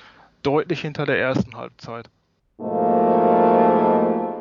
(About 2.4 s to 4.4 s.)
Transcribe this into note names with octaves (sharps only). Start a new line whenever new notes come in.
G#2 B2 F3 A3 A#3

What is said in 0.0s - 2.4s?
deutlich hinter der ersten Halbzeit.